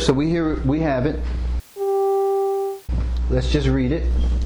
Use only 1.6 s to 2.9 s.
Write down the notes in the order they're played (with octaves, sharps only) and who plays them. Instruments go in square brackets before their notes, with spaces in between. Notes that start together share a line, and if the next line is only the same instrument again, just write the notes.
[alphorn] G4